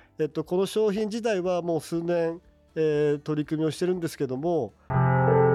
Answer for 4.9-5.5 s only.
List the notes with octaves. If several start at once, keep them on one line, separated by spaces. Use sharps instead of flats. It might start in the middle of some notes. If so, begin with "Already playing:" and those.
Already playing: F2 C3 G#4
A4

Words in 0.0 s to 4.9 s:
えっと、この商品自体はもう数年、えー取り組みをしてるんですけども、